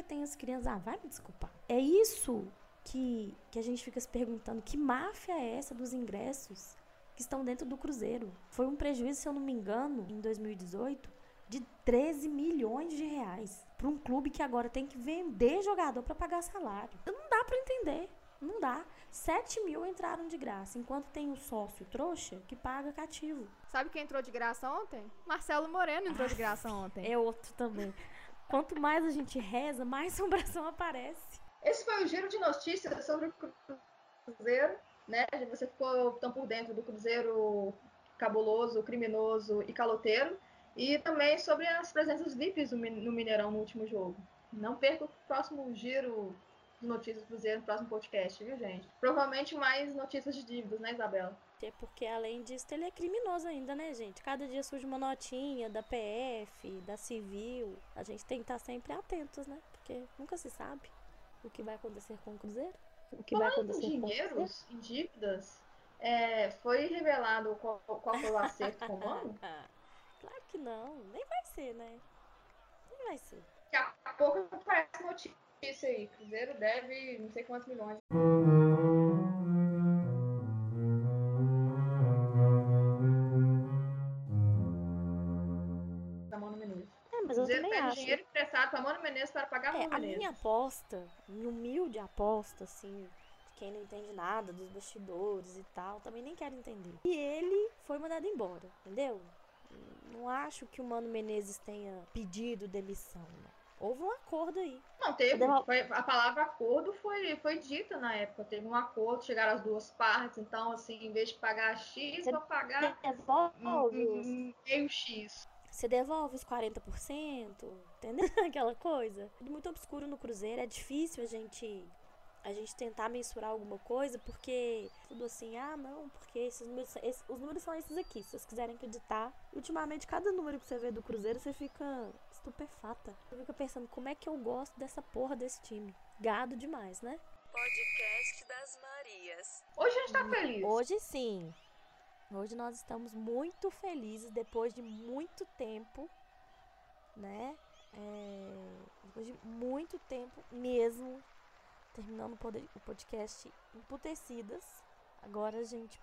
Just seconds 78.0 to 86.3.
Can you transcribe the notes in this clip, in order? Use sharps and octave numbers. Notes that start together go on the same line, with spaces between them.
E3
D#3
E3
F#3
F3
F3
B2
A2
A#2
B2
C3
C#3
B2
B2
B2
C3
C3
C#3
G#2
F2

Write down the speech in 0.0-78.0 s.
tem as crianças. Ah, vai me desculpar. É isso que, que a gente fica se perguntando. Que máfia é essa dos ingressos que estão dentro do Cruzeiro? Foi um prejuízo, se eu não me engano, em 2018, de 13 milhões de reais. Pra um clube que agora tem que vender jogador pra pagar salário. Não dá pra entender. Não dá. 7 mil entraram de graça, enquanto tem o sócio trouxa que paga cativo. Sabe quem entrou de graça ontem? Marcelo Moreno entrou de graça ontem. É outro também. Quanto mais a gente reza, mais assombração aparece. Esse foi o giro de notícias sobre o Cruzeiro, né? Você ficou tão por dentro do Cruzeiro cabuloso, criminoso e caloteiro. E também sobre as presenças VIPs no Mi- no Mineirão no último jogo. Não perca o próximo giro de notícias do Cruzeiro no próximo podcast, viu, gente? Provavelmente mais notícias de dívidas, né, Isabela? É porque, além disso, ele é criminoso ainda, né, gente? Cada dia surge uma notinha da PF, da Civil. A gente tem que estar sempre atentos, né? Porque nunca se sabe o que vai acontecer com o Cruzeiro. O que vai Falando em acontecer com o Cruzeiro. dinheiros, em dívidas, é, foi revelado qual, qual foi o acerto com o mano? Claro que não. Nem vai ser, né? Nem vai ser. Daqui a pouco aparece notícia aí. Cruzeiro deve não sei quantos milhões